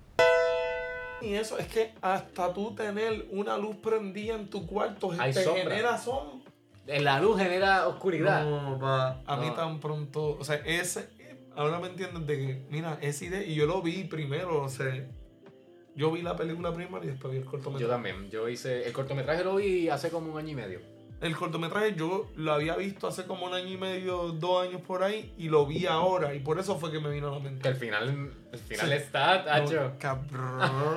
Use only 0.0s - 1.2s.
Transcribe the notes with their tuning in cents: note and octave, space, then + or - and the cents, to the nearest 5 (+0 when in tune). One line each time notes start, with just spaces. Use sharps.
B4 +15 E5 +0 A5 +0